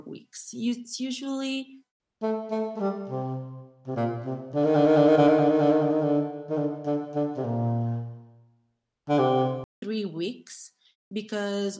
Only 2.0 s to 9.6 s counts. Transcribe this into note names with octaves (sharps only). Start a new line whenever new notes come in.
A3
A3
A3
G3
C3
C3
A#2
C3
D3
D#3
D3
D#3
D3
D#3
D3
D#3
D3
D#3
D3
D#3
D3
D#3
D3
D#3
D3
D3
D3
C3
A#2
D3
C3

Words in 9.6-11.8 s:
three weeks because